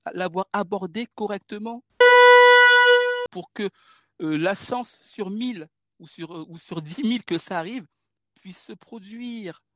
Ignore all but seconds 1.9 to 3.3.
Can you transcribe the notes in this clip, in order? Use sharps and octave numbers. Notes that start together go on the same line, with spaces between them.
B4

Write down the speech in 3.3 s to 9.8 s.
pour que l'ascenseur sur 1000 ou sur, ou sur 10 000 que ça arrive puisse se produire.